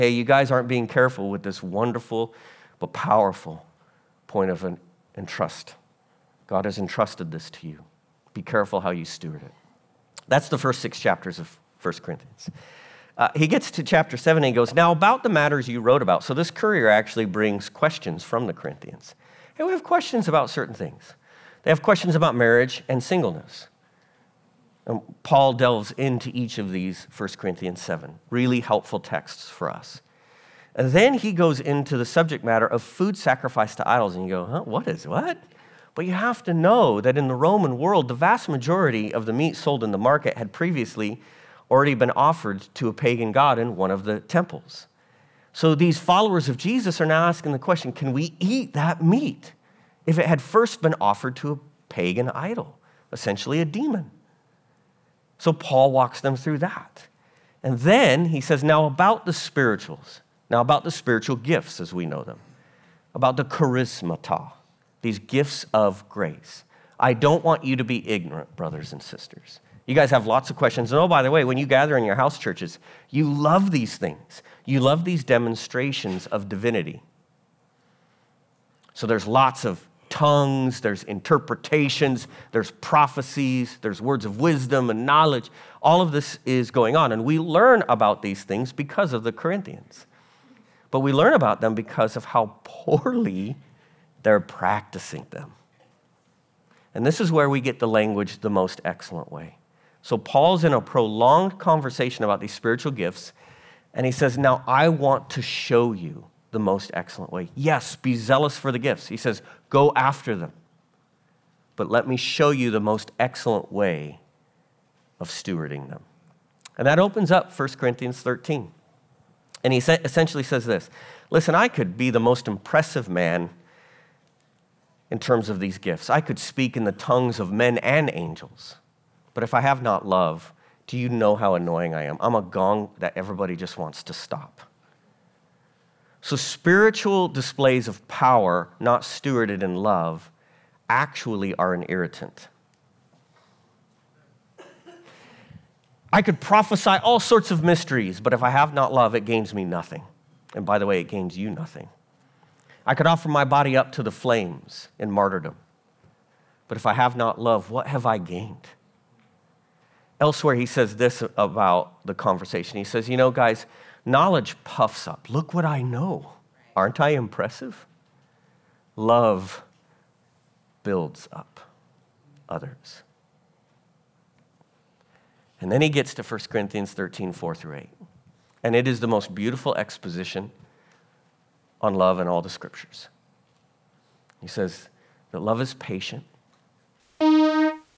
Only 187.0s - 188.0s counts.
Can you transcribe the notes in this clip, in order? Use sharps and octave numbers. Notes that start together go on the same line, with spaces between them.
D#4